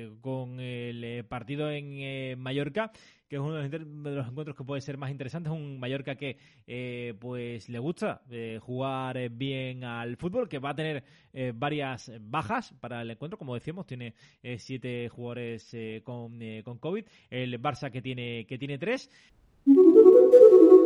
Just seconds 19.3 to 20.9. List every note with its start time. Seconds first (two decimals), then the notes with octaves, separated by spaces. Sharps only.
19.67 C#4
19.76 F#4
19.85 E4
19.95 A4
20.04 F#4
20.14 B4
20.32 B4
20.41 A4
20.51 F#4
20.60 E4
20.69 F#4